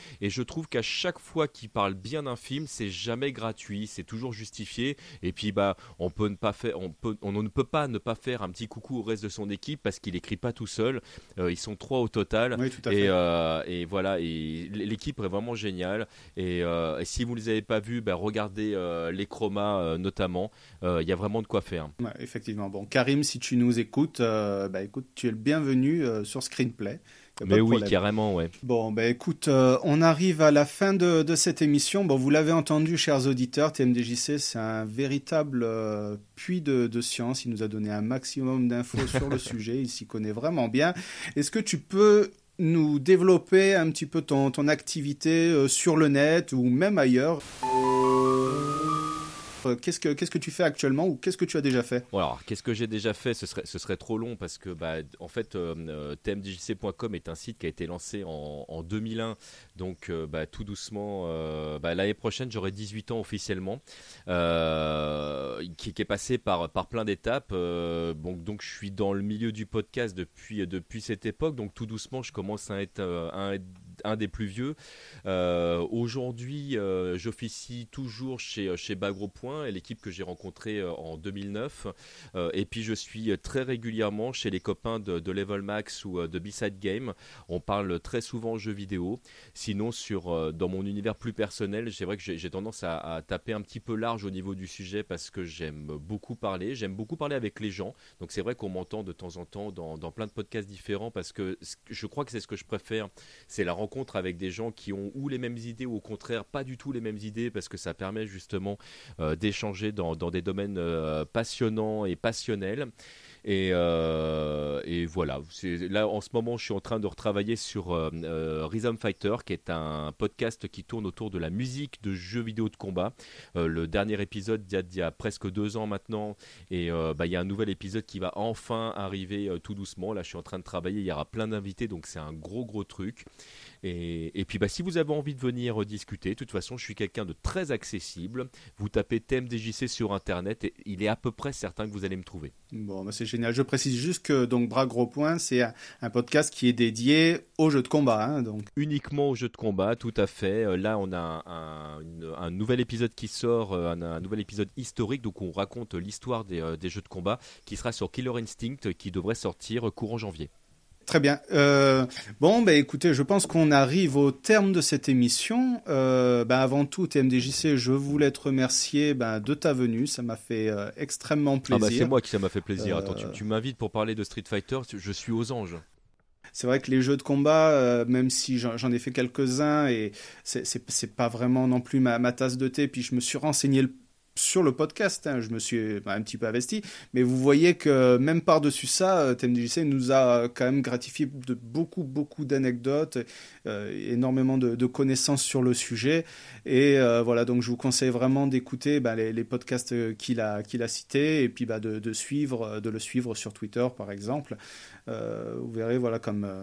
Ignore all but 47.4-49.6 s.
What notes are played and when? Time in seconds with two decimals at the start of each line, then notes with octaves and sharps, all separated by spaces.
47.62 C3 A5
47.84 B5
48.04 C#6
48.25 D6
48.46 D3 D#6
48.68 D#6
48.74 D#3
48.88 D6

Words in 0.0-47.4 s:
Et je trouve qu'à chaque fois qu'il parle bien d'un film, c'est jamais gratuit, c'est toujours justifié. Et puis bah, on peut ne pas faire, on peut, on ne peut pas ne pas faire un petit coucou au reste de son équipe parce qu'il écrit pas tout seul. Euh, ils sont trois au total. Oui, tout à et, fait. Euh, et voilà, et l'équipe est vraiment géniale. Et, euh, et, si vous ne les avez pas vus, bah, regardez les chromas notamment. Il y a vraiment de quoi faire. Ouais, effectivement. Bon, Karim, si tu nous écoutes, bah écoute, tu es le bienvenu sur Screenplay. Mais oui, carrément, ouais. Bon, bah écoute, euh, on arrive à la fin de, de cette émission. Bon, vous l'avez entendu, chers auditeurs, TMDJC, c'est un véritable euh, puits de, de science. Il nous a donné un maximum d'infos sur le sujet. Il s'y connaît vraiment bien. Est-ce que tu peux nous développer un petit peu ton, ton activité euh, sur le net ou même ailleurs